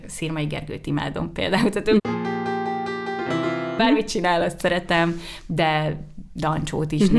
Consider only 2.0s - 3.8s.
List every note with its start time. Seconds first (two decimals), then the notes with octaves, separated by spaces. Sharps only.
2.05 A#2 G#4
2.08 F3
2.25 G4
2.46 G4
2.66 G4
2.86 G4
3.06 G4
3.19 F4
3.26 C3 E3 E4
3.43 F4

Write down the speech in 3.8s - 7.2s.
bármit csinál, azt szeretem, de Dancsót is uh-huh.